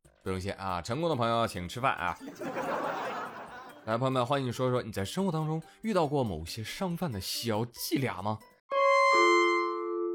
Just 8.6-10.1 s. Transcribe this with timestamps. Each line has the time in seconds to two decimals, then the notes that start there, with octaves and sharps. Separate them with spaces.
8.72 C#5 C6 C#6
9.12 F4 A4 D6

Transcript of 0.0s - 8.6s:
不用谢啊。成功的朋友请吃饭啊。来，朋友们，欢迎你说说你在生活当中遇到过某些商贩的小伎俩吗？